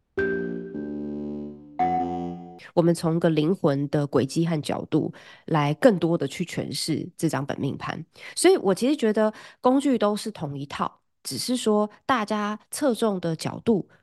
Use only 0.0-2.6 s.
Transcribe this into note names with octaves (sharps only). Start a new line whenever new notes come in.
A#1 G4 G6
D2
F2 F#5
F2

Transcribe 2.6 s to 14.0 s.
我们从个灵魂的轨迹和角度来更多的去诠释这张本命盘。所以我其实觉得工具都是同一套，只是说大家侧重的角度。